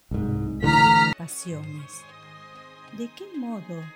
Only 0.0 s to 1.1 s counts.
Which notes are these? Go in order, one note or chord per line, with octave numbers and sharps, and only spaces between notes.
C2 G#2
D3 E3 A3 A#5 F6 B6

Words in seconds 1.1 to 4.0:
pasiones, ¿de qué modo